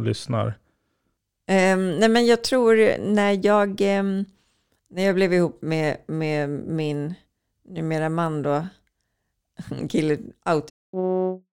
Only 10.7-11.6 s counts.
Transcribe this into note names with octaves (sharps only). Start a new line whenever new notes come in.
F#3